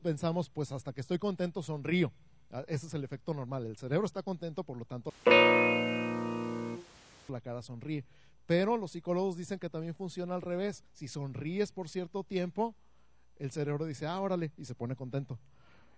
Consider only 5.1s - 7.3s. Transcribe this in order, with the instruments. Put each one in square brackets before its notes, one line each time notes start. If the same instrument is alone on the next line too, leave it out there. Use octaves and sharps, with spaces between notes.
[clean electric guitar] A#2 D#4 [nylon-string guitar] F3 C#5 [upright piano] B4